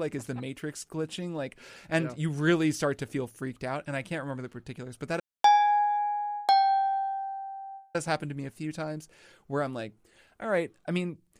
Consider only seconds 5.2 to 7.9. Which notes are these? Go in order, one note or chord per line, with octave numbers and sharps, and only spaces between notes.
G#5
G5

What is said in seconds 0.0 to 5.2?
Like, is the Matrix glitching? Like, and Yeah. you really start to feel freaked out, and I can't remember the particulars, but that